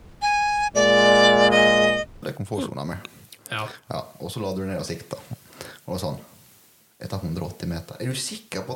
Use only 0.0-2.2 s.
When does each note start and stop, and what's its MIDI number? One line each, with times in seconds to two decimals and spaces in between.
0.22 0.67 80
0.75 1.98 46
0.75 1.98 56
0.75 1.50 74
1.51 2.01 75